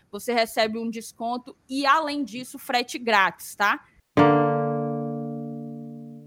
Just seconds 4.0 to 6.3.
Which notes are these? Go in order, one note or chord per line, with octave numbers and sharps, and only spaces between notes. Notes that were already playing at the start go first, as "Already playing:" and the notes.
D3 A#3